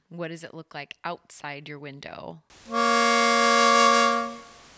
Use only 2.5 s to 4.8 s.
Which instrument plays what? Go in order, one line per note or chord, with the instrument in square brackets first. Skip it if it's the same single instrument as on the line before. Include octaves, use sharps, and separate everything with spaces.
[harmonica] A#3 C#5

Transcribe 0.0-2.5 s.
what does it look like outside your window